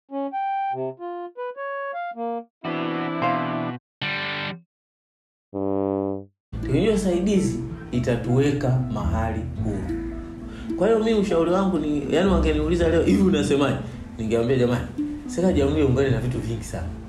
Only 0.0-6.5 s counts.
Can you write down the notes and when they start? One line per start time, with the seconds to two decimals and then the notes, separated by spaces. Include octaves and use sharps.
0.11 C#4
0.33 G5
0.73 C3
1.00 F4
1.38 B4
1.57 C#5
1.94 F5
2.15 A#3
2.65 E3 B3 C4 D4 E4 F#4
3.22 B2 C5 F5
4.02 D3 G3
5.55 G2